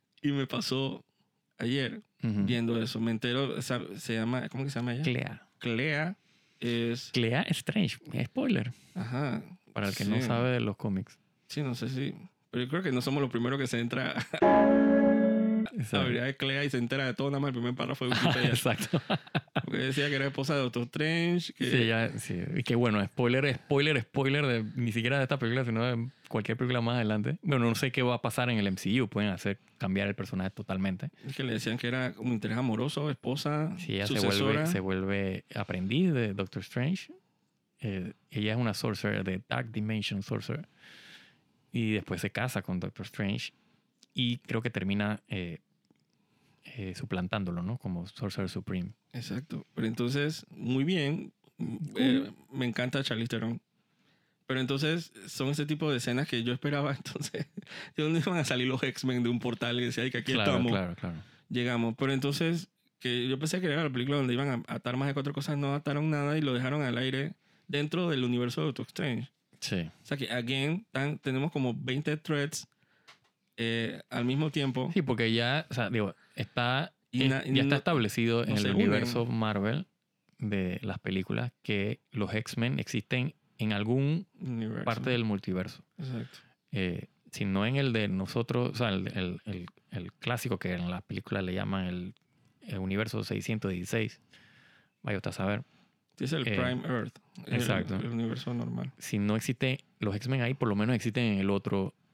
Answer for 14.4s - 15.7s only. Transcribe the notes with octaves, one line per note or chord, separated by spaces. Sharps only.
G3 A3 C#4 F4 C#5 D#5 G#5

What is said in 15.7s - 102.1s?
a abrir de Clea y se entera de todo, nada más el primer párrafo de Wikipedia. Exacto. Porque decía que era esposa de Doctor Strange. Que, Sí, ya, sí. Y que bueno, spoiler, spoiler, spoiler de ni siquiera de esta película, sino de cualquier película más adelante. Bueno, no sé qué va a pasar en el MCU. Pueden hacer cambiar el personaje totalmente. que le decían que era un interés amoroso, esposa, Si ella se sucesora. vuelve, se vuelve aprendiz de Doctor Strange. eh, ella es una sorcerer de Dark Dimension Sorcerer. Y después se casa con Doctor Strange. Y creo que termina eh, eh, suplantándolo, ¿no? Como Sorcerer Supreme. Exacto. Pero entonces, muy bien. Eh, me encanta Charlize Theron. Pero entonces son ese tipo de escenas que yo esperaba. Entonces, ¿de dónde iban a salir los X-Men de un portal y decía "Ay, que aquí claro, estamos? claro, claro. Llegamos. Pero entonces, que yo pensé que era la película donde iban a atar más de cuatro cosas, no ataron nada y lo dejaron al aire dentro del universo de Doctor Strange. Sí. O sea que, again, tan- tenemos como 20 threads eh, al mismo tiempo, Sí, porque ya, o sea, digo, está, Y na- y ya está establecido no en el unen. universo Marvel de las películas que los X-Men existen en algún universo. parte del multiverso. Exacto. Eh, si no en el de nosotros, o sea, el, el- el- el clásico que en las películas le llaman el, el universo 616. Vaya usted a saber. Es el Eh, Prime Earth. exacto. El, universo normal. Si no existe los X-Men ahí, por lo menos existen en el otro